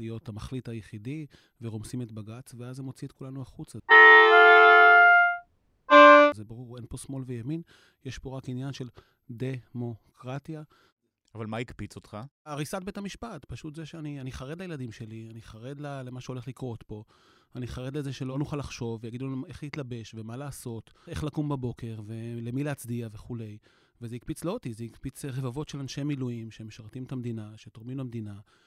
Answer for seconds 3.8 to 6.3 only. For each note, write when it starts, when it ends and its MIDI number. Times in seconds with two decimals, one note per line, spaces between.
3.90 5.11 65
3.90 5.11 67
3.90 5.11 69
3.90 4.22 82
4.32 5.34 77
5.91 6.25 62
5.91 6.15 72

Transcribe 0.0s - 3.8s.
להיות המחליט היחידי ורומסים את בג"ץ, ואז זה מוציא את כולנו החוצה,